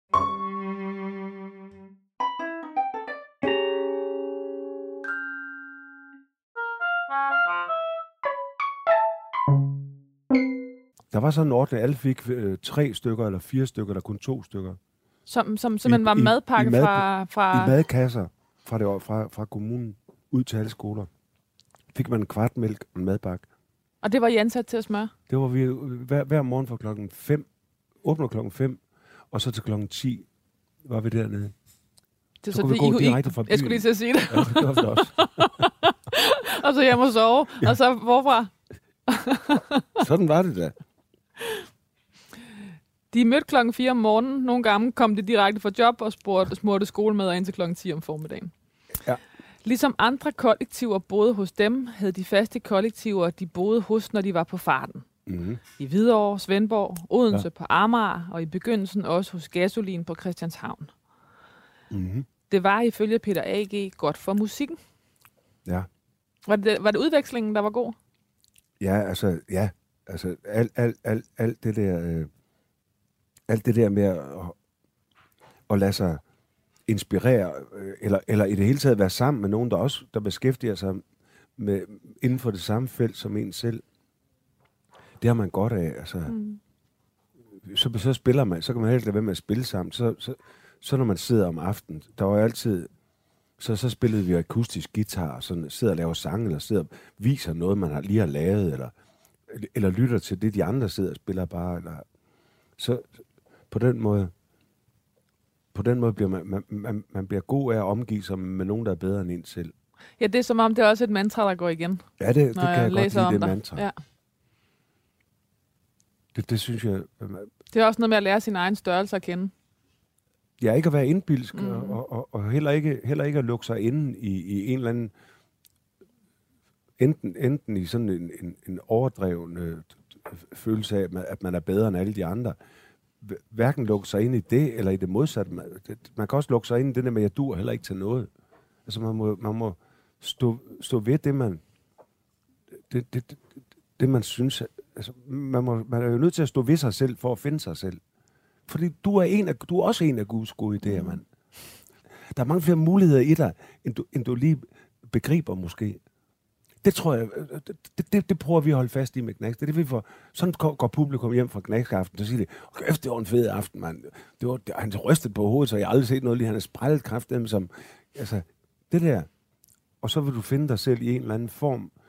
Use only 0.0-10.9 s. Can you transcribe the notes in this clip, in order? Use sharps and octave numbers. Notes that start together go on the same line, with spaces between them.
G3 C#6
B5
E4
D#4
G5
A4
D5
C#4 G4 G#4 C#5 A#5
F6 G6
A#4
F5
C#4
F5
F3
E5
C#5 B5
C#6
E5 G#5 A5
B5 C6
C#3
C4 B4 C7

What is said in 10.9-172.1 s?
Der var sådan en ordning, alle fik øh, tre stykker eller fire stykker, eller kun to stykker. som, som simpelthen var i- madpakke i mad- fra... fra I madkasser fra, det, fra, fra kommunen ud til alle skoler. Fik man en kvart mælk og en madbakke. og det var I ansat til at smøre. Det var vi hver, hver morgen fra klokken 5. Åbner klokken 5, og så til klokken 10 var vi dernede. Det, Så kunne vi gå direkte fra Jeg skulle lige til at sige det. Ja, det gjorde vi også. og så hjem og sove. Og så hvorfra? Sådan var det da. De mødte klokken 4 om morgenen. Nogle gange kom de direkte fra job og spurgte, smurte skolemad ind til klokken 10 om formiddagen. Ligesom andre kollektiver boede hos dem, havde de faste kollektiver, de boede hos, når de var på farten. Mm-hmm. I Hvidovre, Svendborg, Odense ja. på Amager, og i begyndelsen også hos Gasolin på Christianshavn. Mm-hmm. Det var ifølge Peter A.G. godt for musikken. Ja. Var det, var det udvekslingen, der var god? Ja, altså, ja. Altså, alt, alt, alt, alt det der... Øh, alt det der med at, at lade sig inspirere, øh, eller, eller i det hele taget være sammen med nogen, der også der beskæftiger sig med, inden for det samme felt som en selv. Det har man godt af. Altså, mm. så, så spiller man, så kan man helt lade være med at spille sammen. Så, så, så når man sidder om aftenen, der var jo altid, så, så spillede vi akustisk guitar, og sådan, sidder og laver sange, eller sidder og viser noget, man har, lige har lavet, eller, eller lytter til det, de andre sidder og spiller bare. Eller, så på den måde, på den måde bliver man, man, man, man bliver god af at omgive sig med nogen, der er bedre end en selv. Ja, det er som om, det er også et mantra, der går igen. Ja, det, det kan jeg, jeg godt lide, det dig. mantra. Ja. Det, det synes jeg... Det er også noget med at lære sin egen størrelse at kende. Ja, ikke at være indbilsk, mm. og, og, og heller, ikke, heller ikke at lukke sig inde i, i en eller anden... Enten, enten i sådan en, en, en overdreven øh, følelse af, at man er bedre end alle de andre. Hverken lukke sig ind i det, eller i det modsatte. Man, det, man kan også lukke sig ind i det der med, at jeg dur heller ikke til noget. Altså, man må, man må stå, stå ved det, man... Det, det, det, det man synes... Altså, man, må, man er jo nødt til at stå ved sig selv, for at finde sig selv. Fordi du er, en af, du er også en af Guds gode idéer, mand. Der er mange flere muligheder i dig, end du, end du lige begriber måske. Det tror jeg, øh, øh, det, det, det prøver vi at holde fast i med Knacks. Det er det, vi får. Sådan går publikum hjem fra Knacks aften, så siger de, okay, det var en fed aften, mand. Det var, det, han rystede på hovedet, så jeg har aldrig set noget lige. Han har sprællet kraft dem som, altså, det der. Og så vil du finde dig selv i en eller anden form,